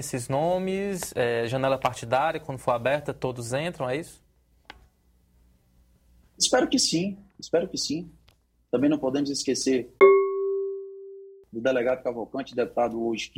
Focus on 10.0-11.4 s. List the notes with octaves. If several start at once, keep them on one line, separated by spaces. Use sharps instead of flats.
G4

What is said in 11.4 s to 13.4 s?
do delegado Cavalcante, deputado hoje que